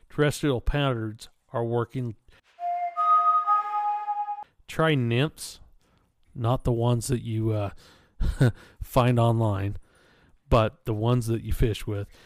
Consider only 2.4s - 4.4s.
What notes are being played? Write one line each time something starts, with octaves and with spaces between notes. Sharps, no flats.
F5
D#6
G#5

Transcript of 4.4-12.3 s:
Try nymphs, not the ones that you uh, find online but the ones that you fish with.